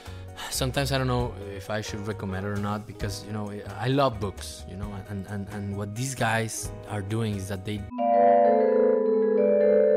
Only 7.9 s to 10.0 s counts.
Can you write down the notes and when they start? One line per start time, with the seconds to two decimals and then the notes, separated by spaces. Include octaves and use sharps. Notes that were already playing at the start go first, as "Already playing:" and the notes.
Already playing: B3
7.98 A3 D5 F5
8.14 B4 D5
8.22 A3
8.29 B4 D5
8.44 B3 A4 C5
8.60 G#4 B4
8.68 B3
8.76 A4
8.91 G#3
9.06 A4
9.14 G#3
9.22 G#4 B4
9.37 G#3 B4 D5
9.61 G#3 A4 C5